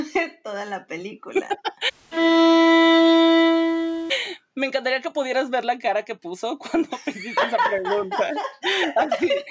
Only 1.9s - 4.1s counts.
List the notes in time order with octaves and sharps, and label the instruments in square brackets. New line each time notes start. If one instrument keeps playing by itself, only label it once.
[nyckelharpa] E4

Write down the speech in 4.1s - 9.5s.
Me encantaría que pudieras ver la cara que puso cuando me hiciste esa pregunta. Así,